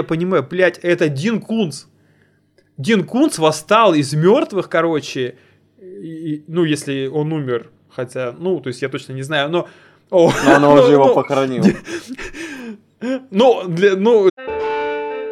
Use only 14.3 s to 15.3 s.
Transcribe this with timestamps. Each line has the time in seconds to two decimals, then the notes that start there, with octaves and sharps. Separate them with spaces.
14.38 C4
14.47 D4 A4
14.63 D4
15.10 C4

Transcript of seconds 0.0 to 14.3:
понимаю, блядь, это Дин Кунц. Дин Кунц восстал из мертвых, короче, и, ну, если он умер, хотя, ну, то есть я точно не знаю, но о, Но она уже его похоронила. Ну, для, ну